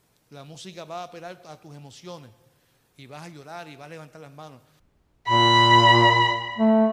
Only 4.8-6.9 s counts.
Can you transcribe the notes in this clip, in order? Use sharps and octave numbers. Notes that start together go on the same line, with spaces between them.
A#2 B5
A3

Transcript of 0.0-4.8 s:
La música va a apelar a tus emociones y vas a llorar y vas a levantar las manos.